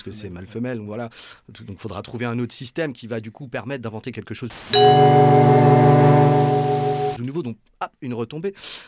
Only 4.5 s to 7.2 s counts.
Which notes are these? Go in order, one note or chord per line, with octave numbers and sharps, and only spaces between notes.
B2 D3 G#4 F#5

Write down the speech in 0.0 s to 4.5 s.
que c'est mal femelle. Donc voilà, donc il faudra trouver un autre système qui va du coup permettre d'inventer quelque chose